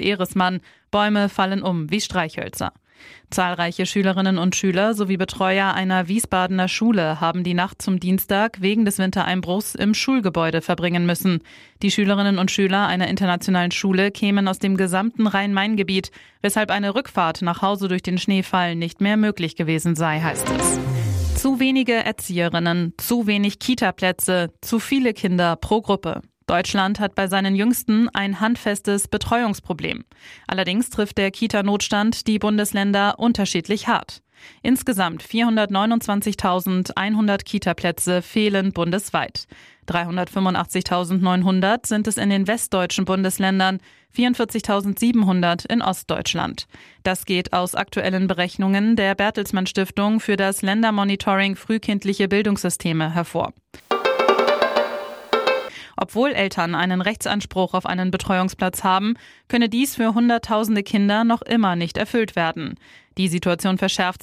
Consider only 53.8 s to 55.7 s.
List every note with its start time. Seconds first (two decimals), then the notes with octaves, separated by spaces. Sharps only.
53.91 G4 A#4
54.05 A4 C5
54.19 A4 C5
54.28 G4 A#4
54.39 A4 C5
54.47 A#4 D5
54.62 C5 E5
54.76 A#4 D5
55.33 A4 C5
55.47 A4 C5